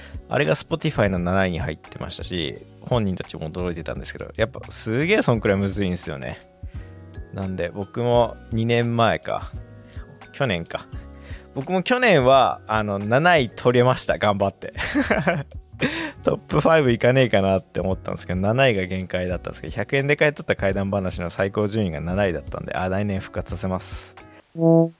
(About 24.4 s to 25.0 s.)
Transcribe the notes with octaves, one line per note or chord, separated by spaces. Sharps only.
E3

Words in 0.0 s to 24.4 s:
あれが Spotify の7位に入ってましたし本人たちも驚いてたんですけどやっぱすげえそんくらいむずいんですよね。なんで僕も2年前か。去年か。僕も去年はあの7位取れました頑張って。トップ5いかねえかなって思ったんですけど、7位が限界だったんですけど、100円で買い取った怪談話の最高順位が7位だったんで、あ、来年復活させます。